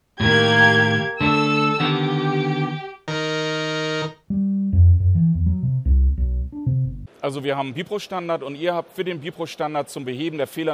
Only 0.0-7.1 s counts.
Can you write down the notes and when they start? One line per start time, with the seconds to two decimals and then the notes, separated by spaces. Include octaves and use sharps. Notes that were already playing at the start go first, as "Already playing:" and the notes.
0.20 A2 D#3 A#3 G4 G#6
1.21 D3 A3 D4 A4 E6
1.80 D3 D#3 B3 G4
3.08 D#3 A#4
4.30 G3
4.73 F2
5.00 F#2
5.15 E3
5.35 E2
5.46 F#3
5.63 C3
5.85 C2
6.17 B1
6.52 D4
6.66 C3
6.85 G1